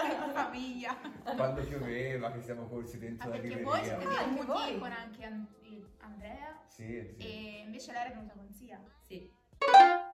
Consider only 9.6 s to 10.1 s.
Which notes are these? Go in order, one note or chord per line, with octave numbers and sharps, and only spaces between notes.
C#5
B4
G5
F4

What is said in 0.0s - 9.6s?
famiglia. Quando pioveva, che siamo corsi Ah, dentro la perché voi libreria. siete Ah, anche venuti voi. con anche An- Andrea Sì, sì. e invece lei era venuta con zia. Sì.